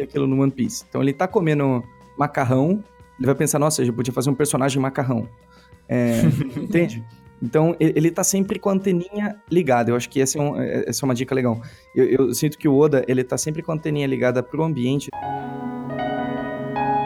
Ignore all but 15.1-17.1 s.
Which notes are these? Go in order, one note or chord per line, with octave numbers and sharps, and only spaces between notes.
G#5
C#3 F#5
B3
B3
C#3
D#5
C#3 F#5
B3
B3 D#5
C#3
C#3 G#5